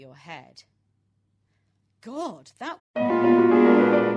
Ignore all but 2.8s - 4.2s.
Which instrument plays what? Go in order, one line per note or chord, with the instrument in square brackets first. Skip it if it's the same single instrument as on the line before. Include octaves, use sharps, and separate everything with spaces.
[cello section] A#2 [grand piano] D#5
[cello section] G#3 B3
[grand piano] F4
F4
F#4
[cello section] A#2 G#3 B3 D4 [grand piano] G#4
[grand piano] A#4
B4
D5